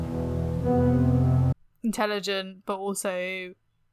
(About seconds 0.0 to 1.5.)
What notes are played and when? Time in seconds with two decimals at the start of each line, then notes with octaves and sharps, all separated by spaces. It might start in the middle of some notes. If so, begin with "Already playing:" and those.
Already playing: E2 B2
0.64 F2 C3 B3